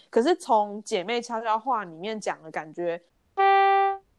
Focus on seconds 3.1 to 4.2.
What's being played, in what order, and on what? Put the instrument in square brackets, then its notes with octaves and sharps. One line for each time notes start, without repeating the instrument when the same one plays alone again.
[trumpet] G4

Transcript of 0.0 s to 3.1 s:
可是从姐妹悄悄话里面讲的感觉。